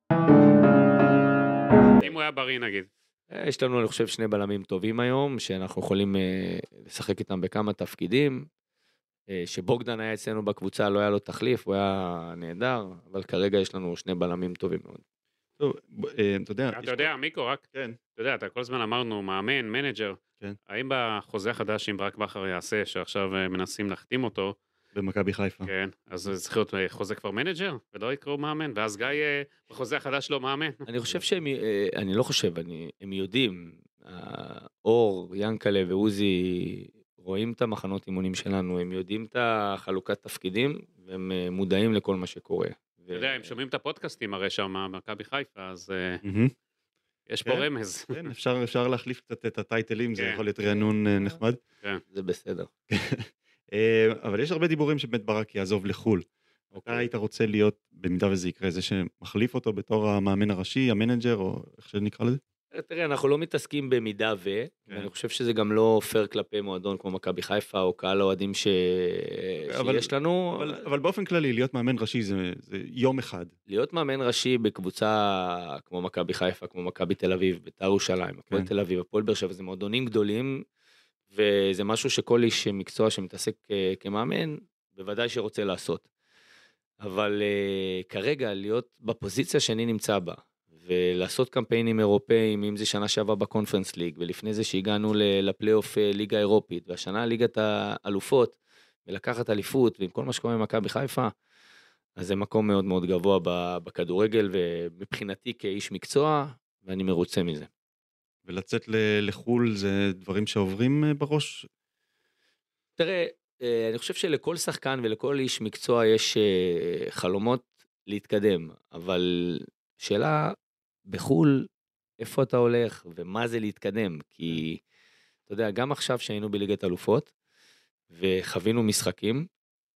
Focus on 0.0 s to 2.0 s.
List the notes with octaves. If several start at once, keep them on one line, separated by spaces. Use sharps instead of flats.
E3
A2 D3 G#3 D4
C#3
C#3
C#2 B2 G#3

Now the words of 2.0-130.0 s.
אם הוא היה בריא נגיד. יש לנו, אני חושב, שני בלמים טובים היום, שאנחנו יכולים אה, לשחק איתם בכמה תפקידים. אה, שבוגדן היה אצלנו בקבוצה, לא היה לו תחליף, הוא היה נהדר, אבל כרגע יש לנו שני בלמים טובים מאוד. טוב, אה, אתה יודע. אתה יודע, מיקו, רק, כן. אתה יודע, אתה כל הזמן אמרנו, מאמן, מנג'ר. כן. האם בחוזה החדש שאם ברק בכר יעשה, שעכשיו מנסים להחתים אותו, במכבי חיפה. כן, אז זה צריך להיות אה, חוזה כבר מנג'ר, ולא יקראו מאמן, ואז גיא אה, בחוזה החדש לא מאמן. אני חושב שהם, אה, אני לא חושב, אני, הם יודעים, אור, ינקלה ועוזי רואים את המחנות אימונים שלנו, הם יודעים את החלוקת תפקידים, והם מודעים לכל מה שקורה. אתה יודע, הם שומעים את הפודקאסטים הרי שם, מכבי חיפה, אז. יש פה כן. רמז. כן, אפשר אפשר להחליף קצת את הטייטלים, זה כן. יכול להיות רענון נחמד. זה בסדר. אה, אבל יש הרבה דיבורים שבאמת ברק יעזוב לחו"ל. אתה היית רוצה להיות, במידה וזה יקרה, זה שמחליף אותו בתור המאמן הראשי, המנג'ר, או איך שנקרא לזה? תראה, אנחנו לא מתעסקים במידה ו, כן. ואני חושב שזה גם לא פייר כלפי מועדון כמו מכבי חיפה או קהל האוהדים ש... אבל- שיש לנו. אבל, אבל באופן כללי, להיות מאמן ראשי זה, זה יום אחד. להיות מאמן ראשי בקבוצה כמו מכבי חיפה, כמו מכבי תל אביב, בית"ר ירושלים, הפועל כן. תל אביב, הפועל באר שבע, זה מועדונים גדולים, וזה משהו שכל איש מקצוע שמתעסק אה, כמאמן, בוודאי שרוצה לעשות. אבל אה, כרגע להיות בפוזיציה שאני נמצא בה, ולעשות קמפיינים אירופאים, אם זה שנה שעברה בקונפרנס ליג, ולפני זה שהגענו לפלייאוף אה, ליגה אירופית, והשנה ליגת האלופות, ולקחת אליפות, ועם כל מה שקורה במכבי חיפה, אז זה מקום מאוד מאוד גבוה בכדורגל, ומבחינתי כאיש מקצוע, ואני מרוצה מזה. ולצאת לחו"ל זה דברים שעוברים אה, בראש? תראה, אה, אני חושב שלכל שחקן ולכל איש מקצוע יש אה, חלומות להתקדם, אבל שאלה בחו"ל, איפה אתה הולך ומה זה להתקדם, כי אתה יודע, גם עכשיו שהיינו בליגת אלופות וחווינו משחקים,